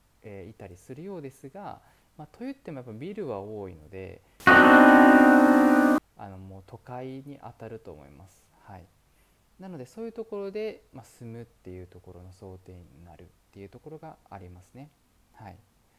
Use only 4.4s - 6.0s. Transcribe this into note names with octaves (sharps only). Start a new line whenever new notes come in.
B3 C4 D4 D#4 F#4